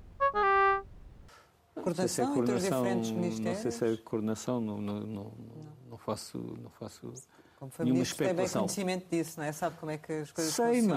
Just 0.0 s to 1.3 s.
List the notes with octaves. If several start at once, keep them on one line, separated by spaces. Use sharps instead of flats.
C#5
G#4
G4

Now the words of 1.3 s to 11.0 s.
Coordenação, se é coordenação, entre os diferentes ministérios? Não sei se é coordenação, não, não, não, não. não faço, não faço como foi ministro, tem bem conhecimento disso, não é? Sabe como é que as coisas Sei, funcionam.